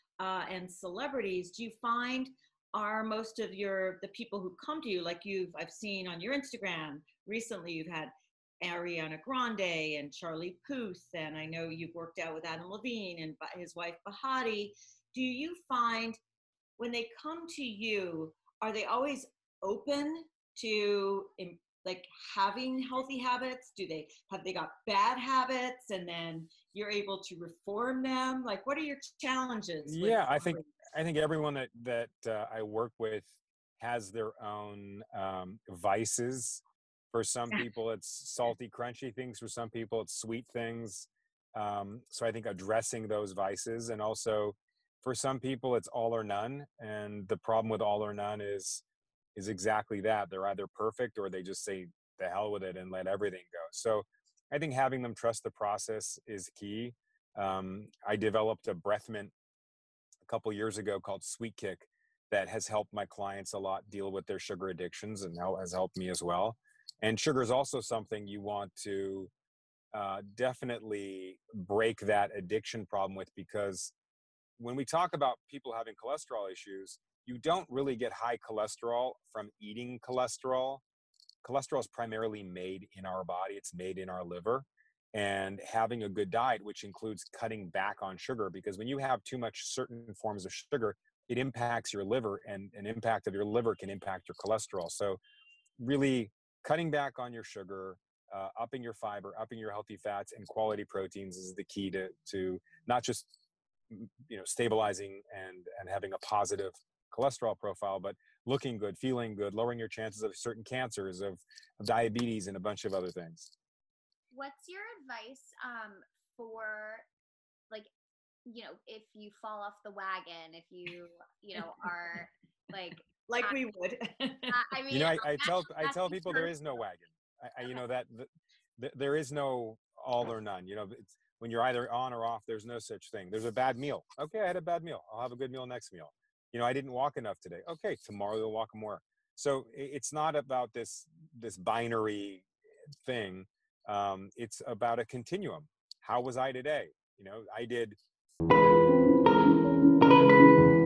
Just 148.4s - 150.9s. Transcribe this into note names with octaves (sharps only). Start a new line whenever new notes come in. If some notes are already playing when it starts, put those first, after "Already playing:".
Already playing: E2
G#3 B4
F4
C4
E3
G#3 A#4
E3
C#4
E3
C#3 A#4
B4
G#3
B4
E3
E2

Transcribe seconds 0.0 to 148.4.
uh, and celebrities do you find are most of your the people who come to you like you've i've seen on your instagram recently you've had Ariana Grande and Charlie Puth, and I know you've worked out with Adam Levine and his wife Behati. Do you find when they come to you, are they always open to like having healthy habits? Do they have they got bad habits and then you're able to reform them? Like, what are your challenges? Yeah, I think I think everyone that that uh, I work with has their own um, vices. For some people, it's salty, crunchy things. For some people, it's sweet things. Um, so I think addressing those vices, and also for some people, it's all or none. And the problem with all or none is is exactly that. They're either perfect or they just say the hell with it and let everything go. So I think having them trust the process is key. Um, I developed a breath mint a couple years ago called Sweet Kick that has helped my clients a lot deal with their sugar addictions and has helped me as well. And sugar is also something you want to uh, definitely break that addiction problem with because when we talk about people having cholesterol issues, you don't really get high cholesterol from eating cholesterol. Cholesterol is primarily made in our body, it's made in our liver. And having a good diet, which includes cutting back on sugar, because when you have too much certain forms of sugar, it impacts your liver, and an impact of your liver can impact your cholesterol. So, really cutting back on your sugar, uh, upping your fiber, upping your healthy fats and quality proteins is the key to to not just you know stabilizing and and having a positive cholesterol profile, but looking good, feeling good, lowering your chances of certain cancers, of, of diabetes, and a bunch of other things. What's your advice um, for like, you know, if you fall off the wagon, if you, you know, are like, like we would. I mean, you know, I, I tell I tell people there is no wagon. I, I you know that the, the, there is no all or none. You know, when you're either on or off. There's no such thing. There's a bad meal. Okay, I had a bad meal. I'll have a good meal next meal you know i didn't walk enough today. Okay tomorrow you'll walk more. So it's not about this this binary thing. Um, it's about a continuum. How was i today? You know i did